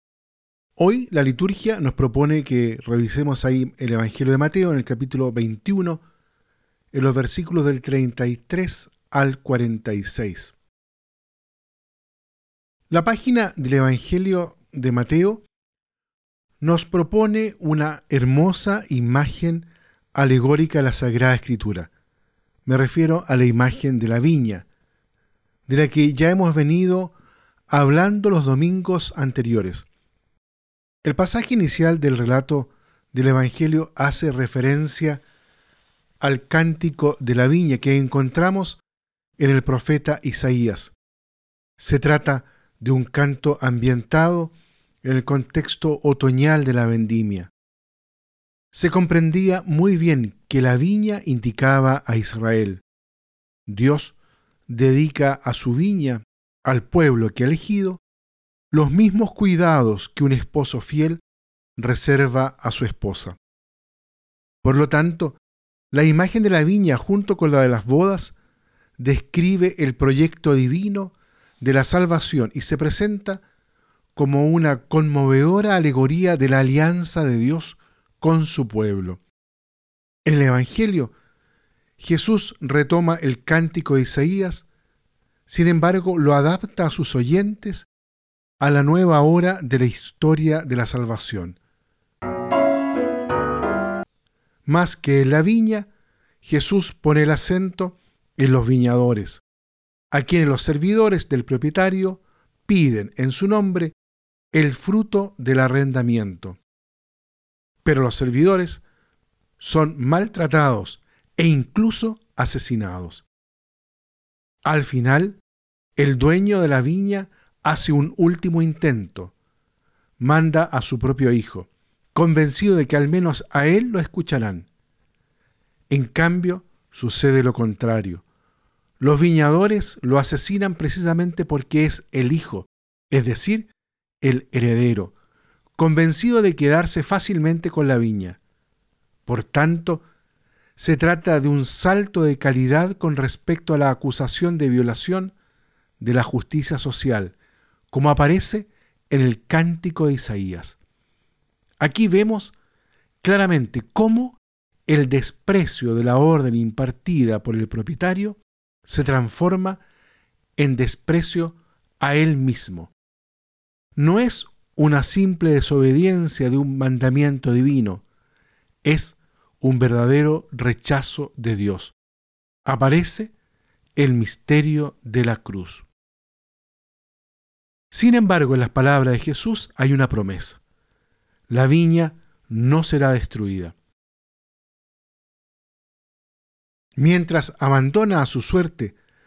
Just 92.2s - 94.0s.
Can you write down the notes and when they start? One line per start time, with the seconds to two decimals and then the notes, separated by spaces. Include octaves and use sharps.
92.22 B1
92.51 C#4 E4 C#5 E5 F5 B5
92.94 B3 E4
93.29 D2 B3 A#5 D#6 F#6
93.62 G3 E4 F4 G4